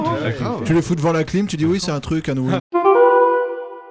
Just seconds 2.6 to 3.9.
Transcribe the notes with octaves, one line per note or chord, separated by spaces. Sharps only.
F4
G4
B4